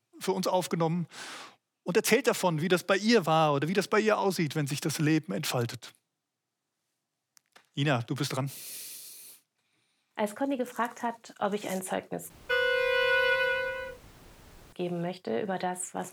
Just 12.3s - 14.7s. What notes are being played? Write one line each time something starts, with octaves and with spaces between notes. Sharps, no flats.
B4 C5